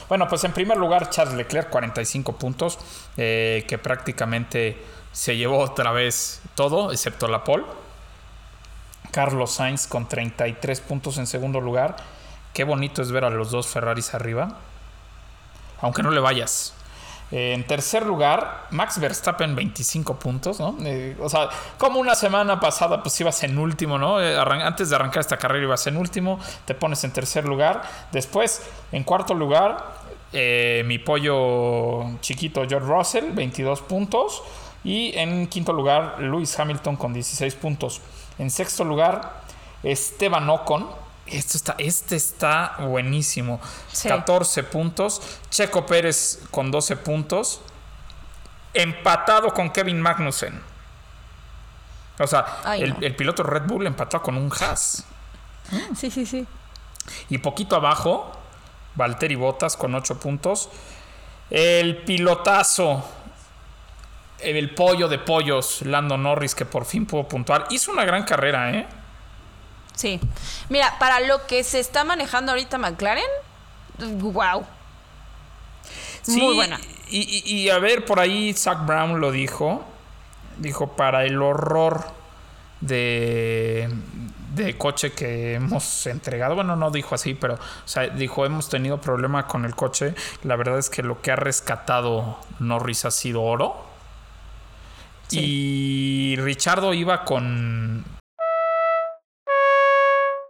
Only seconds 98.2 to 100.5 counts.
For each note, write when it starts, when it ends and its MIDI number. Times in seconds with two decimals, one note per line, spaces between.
98.40 99.14 76
99.49 100.45 73